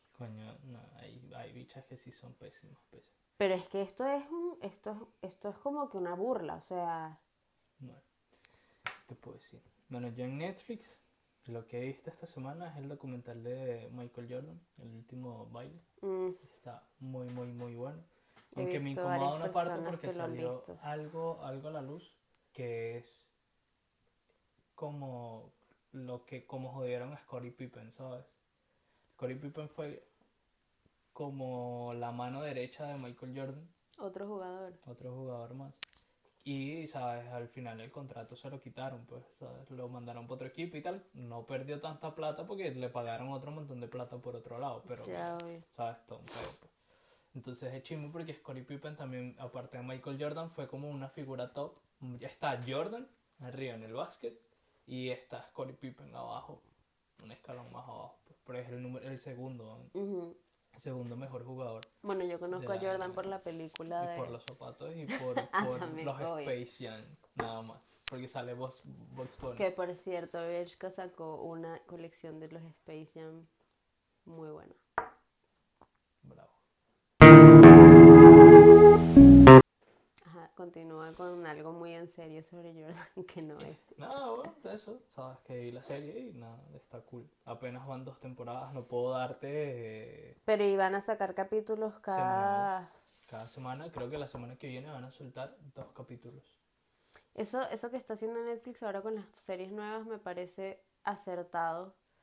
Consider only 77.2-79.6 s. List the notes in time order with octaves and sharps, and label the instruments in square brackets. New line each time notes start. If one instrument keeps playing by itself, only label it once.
[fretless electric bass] A#2 D3 [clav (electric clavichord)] D#3 [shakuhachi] E4
[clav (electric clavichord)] E2 [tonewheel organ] G#4
[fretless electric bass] B1 C#4
[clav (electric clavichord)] C3